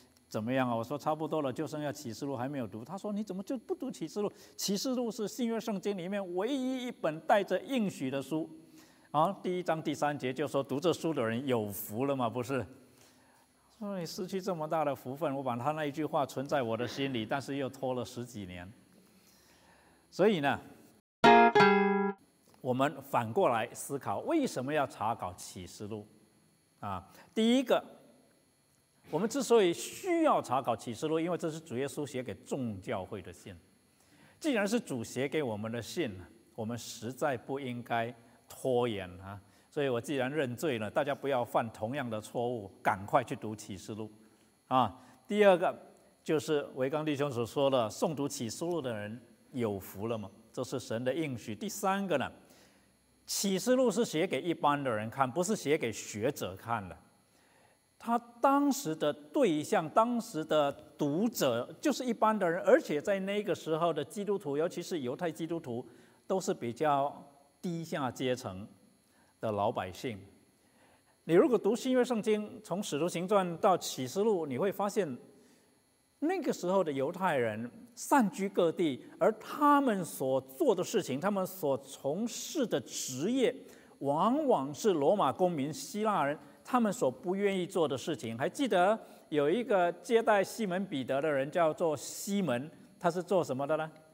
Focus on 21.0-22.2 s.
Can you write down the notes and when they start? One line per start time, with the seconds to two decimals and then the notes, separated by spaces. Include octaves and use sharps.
21.24 A#3 F4 G#4
21.55 G3 G#4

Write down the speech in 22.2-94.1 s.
我们反过来思考，为什么要查考启示录？啊，第一个，我们之所以需要查考启示录，因为这是主耶稣写给众教会的信。既然是主写给我们的信，我们实在不应该拖延啊。所以我既然认罪了，大家不要犯同样的错误，赶快去读启示录。啊，第二个就是维刚弟兄所说的，诵读启示录的人有福了嘛？这是神的应许。第三个呢，启示录是写给一般的人看，不是写给学者看的。他当时的对象，当时的读者就是一般的人，而且在那个时候的基督徒，尤其是犹太基督徒，都是比较低下阶层的老百姓。你如果读新约圣经，从使徒行传到启示录，你会发现，那个时候的犹太人散居各地，而他们所做的事情，他们所从事的职业，往往是罗马公民、希腊人他们所不愿意做的事情。还记得有一个接待西门彼得的人，叫做西门，他是做什么的呢？